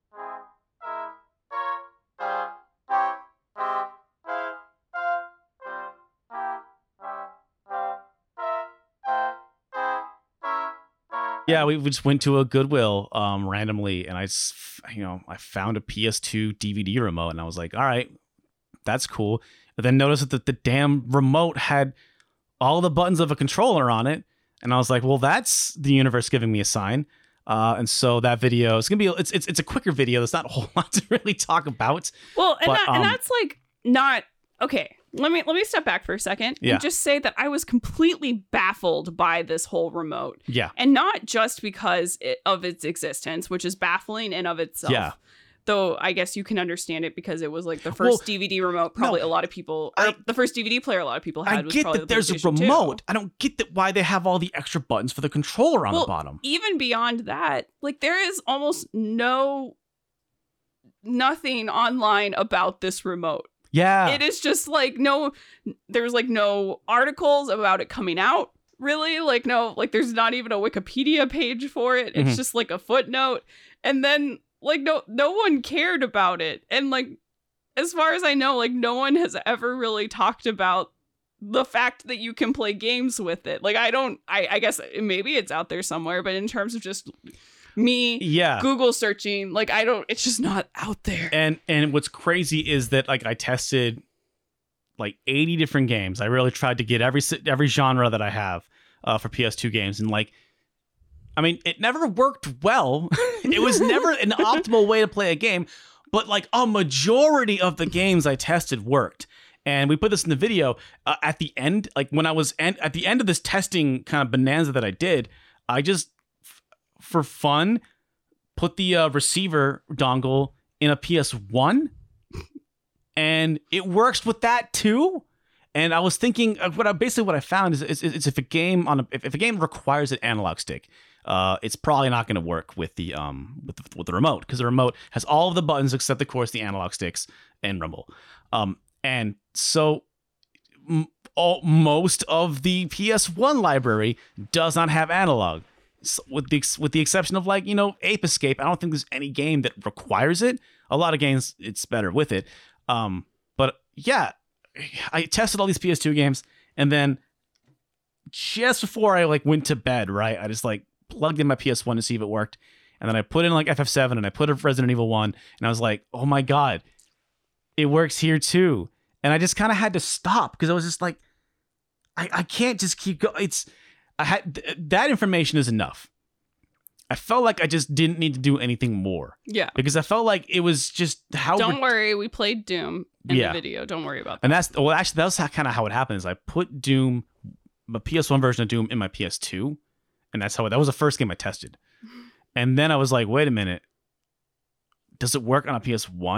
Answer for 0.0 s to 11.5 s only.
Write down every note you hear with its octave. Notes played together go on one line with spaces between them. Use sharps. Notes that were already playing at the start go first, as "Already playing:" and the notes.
G#3 C4 E4 G#4
G#3 E4 A#4 E5
F4 A#4 C#5
G3 C#4 F4 G#4 C5
C4 E4 G4 C#5
G#3 C4 G4 C5 E5
E4 G#4 C5 F5
F4 C5 F5
G3 C4 F4 C5
A#3 E4 G4
G3 C#4 G4 C5 E5
G3 C4 G4 C5 F5
F4 A#4 E5
A#3 F4 C5 E5 G5
C4 E4 G#4 C5
C#4 E4 A#4 C#5 E5
A#3 E4 A#4 C#5